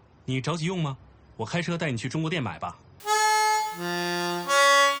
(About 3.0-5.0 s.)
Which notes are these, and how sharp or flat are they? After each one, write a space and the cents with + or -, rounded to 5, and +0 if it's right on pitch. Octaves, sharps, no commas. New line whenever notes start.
A4 -40
F3 +0
C#4 +20